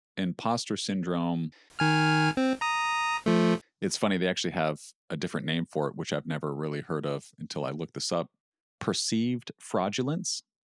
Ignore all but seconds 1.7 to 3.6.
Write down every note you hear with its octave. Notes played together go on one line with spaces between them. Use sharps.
D#3 G#5 F6
C4
A#5 D#6
F3 A3